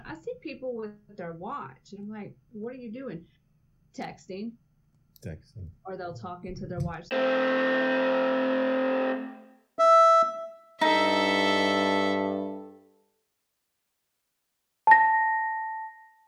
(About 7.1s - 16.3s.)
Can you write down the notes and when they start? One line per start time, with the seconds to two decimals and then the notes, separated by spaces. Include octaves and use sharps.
7.12 A3 C4
9.79 E5
10.81 G2 D#4 A4 E5
14.87 A5 A#6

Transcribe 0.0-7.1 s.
I see people with their watch, and I'm like, what are you doing? Texting. Texting. Or they'll talk into their watch.